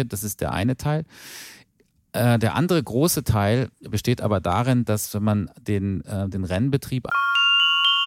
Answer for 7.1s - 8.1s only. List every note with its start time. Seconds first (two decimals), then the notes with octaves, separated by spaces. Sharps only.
7.11 C#6 F6
7.35 F7
7.60 F#7
7.85 G7